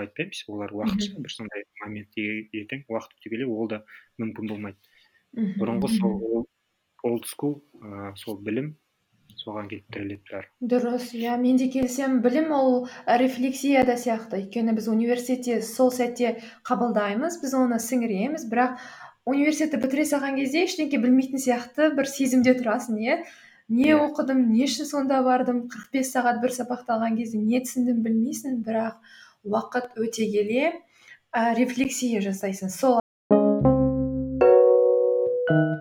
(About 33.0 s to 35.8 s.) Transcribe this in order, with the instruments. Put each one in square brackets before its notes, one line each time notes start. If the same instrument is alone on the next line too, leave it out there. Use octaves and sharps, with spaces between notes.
[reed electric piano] G#3 C#4 D#5
C#2 C4
[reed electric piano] F#4 A#4 C#5 [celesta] B4
[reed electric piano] D#3 E5 F#6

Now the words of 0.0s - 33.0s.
айтпаймыз. Олар уақытша бір сондай момент ертең уақыт өте келе ол да мүмкін болмайды. Бұрынғы сол олд скул сол білім соған келіп тіреледі бәрі. Дұрыс. Иә мен де келісемін білім ол рефлексия да сияқты. Өйткені біз университетте сол сәтте қабылдаймыз біз оны сіңіреміз. Бірақ университетті бітіре салған кезде ештеңке білмейтін сияқты бір сезімде тұрасың иә не yeah. Оқыдым не үшін сонда бардым? 45 сағат бір сабақты алған кезде не түсіндім білмейсің. Бірақ уақыт өте келе ә, рефлексия жасайсың. Сол